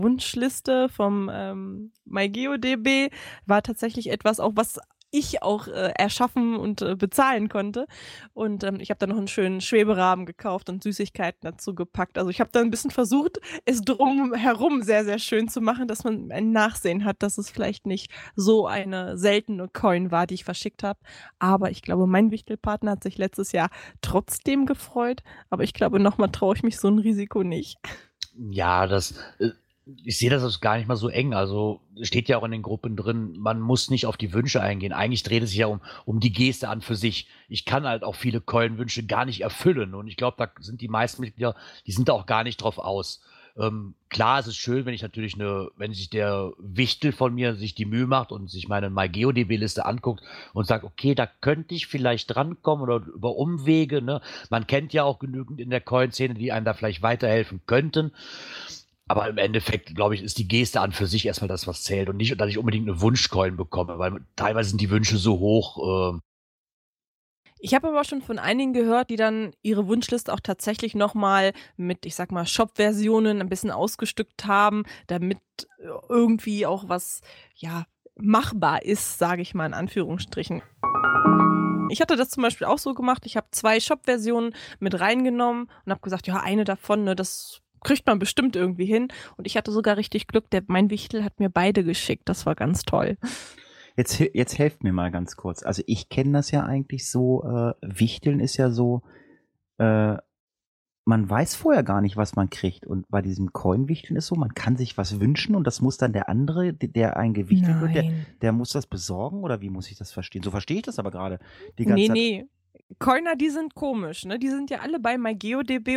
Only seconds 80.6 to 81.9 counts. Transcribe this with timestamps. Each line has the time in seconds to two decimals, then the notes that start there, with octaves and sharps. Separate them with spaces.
80.83 C#6
80.95 D#6
81.04 F6
81.15 D#6
81.25 F3 G#3 D#4 C#6
81.33 D#6
81.40 C#6